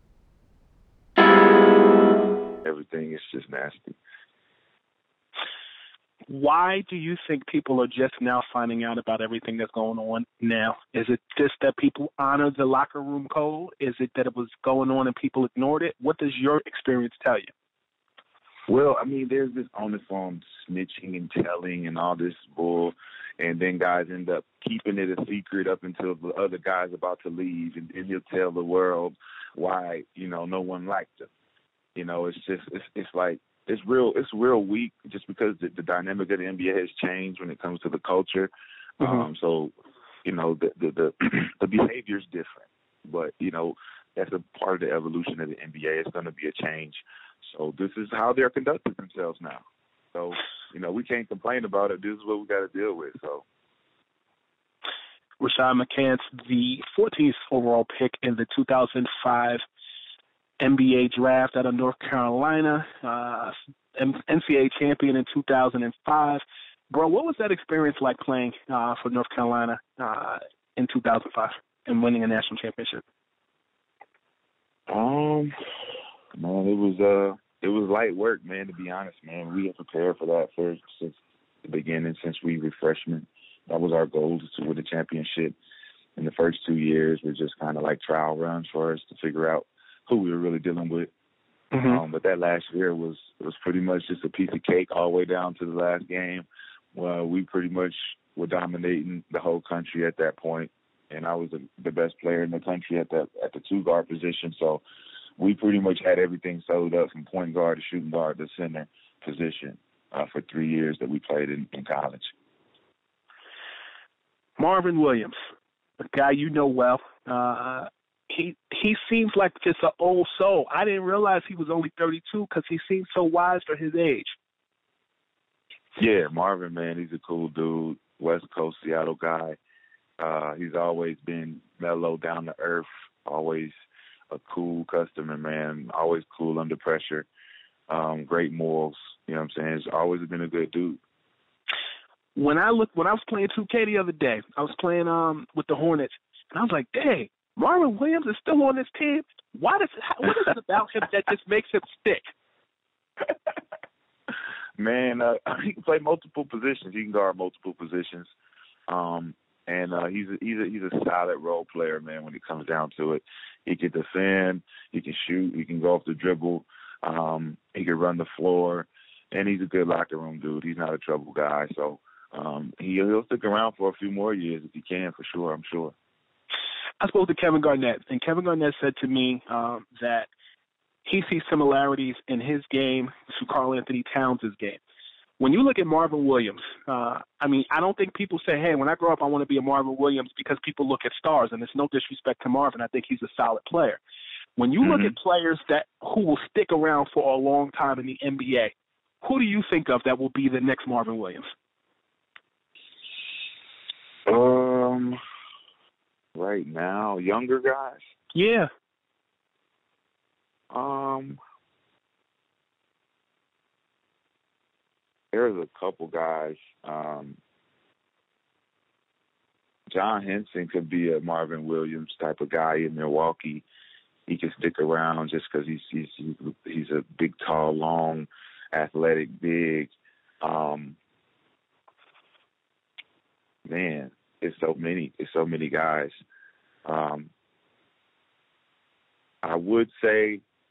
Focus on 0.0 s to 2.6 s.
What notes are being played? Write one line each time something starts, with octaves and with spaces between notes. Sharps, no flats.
G3 G#3 B3 E4 F4